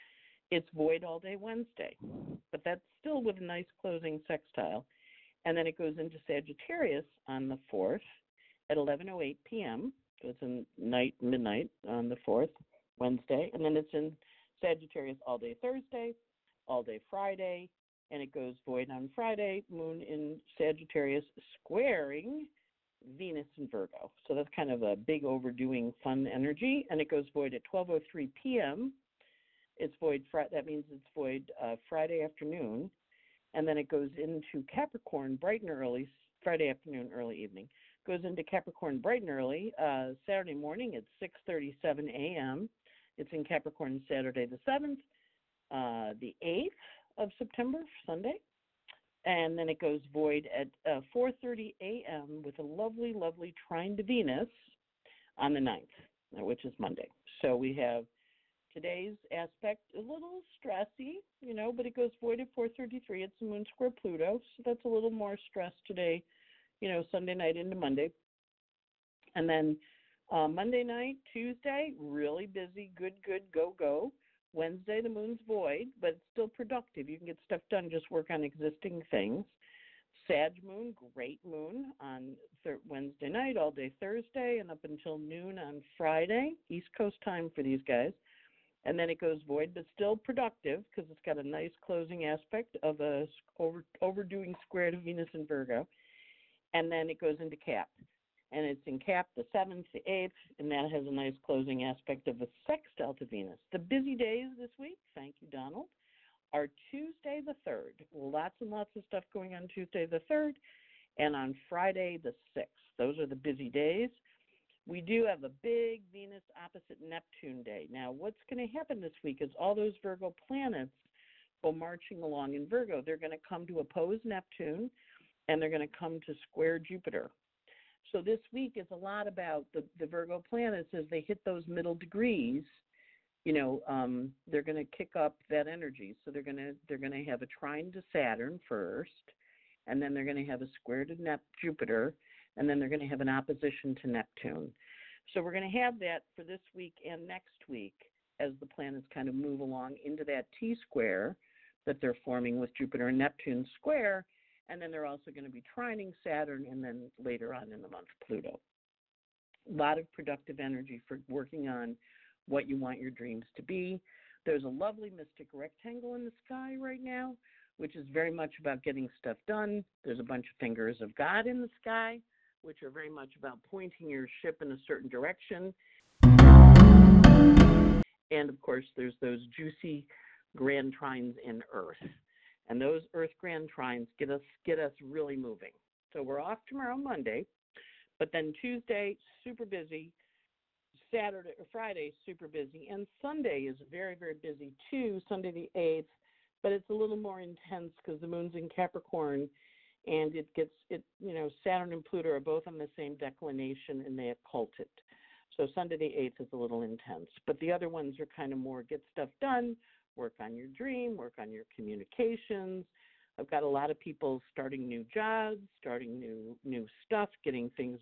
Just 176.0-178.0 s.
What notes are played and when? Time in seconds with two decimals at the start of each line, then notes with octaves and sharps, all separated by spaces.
176.23 B2
176.39 C2
176.75 F#3 G#3
177.24 E3 D4
177.57 E3 G#3